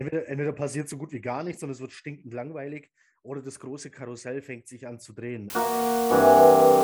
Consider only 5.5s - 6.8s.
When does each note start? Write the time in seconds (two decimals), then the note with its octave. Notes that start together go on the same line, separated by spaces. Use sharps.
5.55 A#3 F#4
6.10 G2 C3 E3 F#4